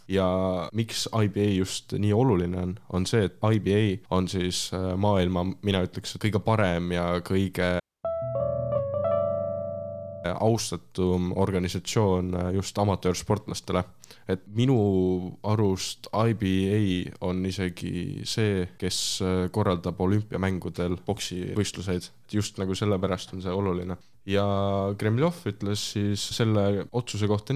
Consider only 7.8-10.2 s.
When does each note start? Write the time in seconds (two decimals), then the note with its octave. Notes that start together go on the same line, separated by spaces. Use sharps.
8.04 E2 E5
8.22 B2
8.35 C#5
8.40 E2 D5
8.58 B2
8.72 D5
8.75 G2 C#5
8.93 G2 D5
9.04 E5
9.11 D5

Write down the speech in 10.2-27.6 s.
austatum organisatsioon äh, just amatöörsportlastele et minu arust IBA on isegi see, kes äh, korraldab olümpiamängudel poksivõistluseid, just nagu sellepärast on see oluline. ja Kremljov ütles siis selle otsuse kohta